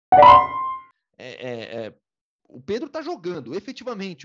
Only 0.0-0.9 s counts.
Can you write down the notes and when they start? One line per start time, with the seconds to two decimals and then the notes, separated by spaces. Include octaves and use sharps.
0.12 F#5
0.17 D5
0.22 B5
0.27 C6